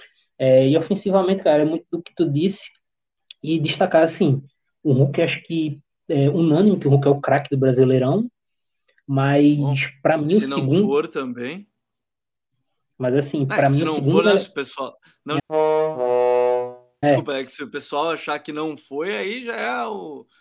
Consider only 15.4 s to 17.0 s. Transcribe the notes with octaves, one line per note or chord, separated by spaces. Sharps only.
D#3
B2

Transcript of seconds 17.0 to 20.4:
desculpa, é que se o pessoal achar que não foi, aí já é o...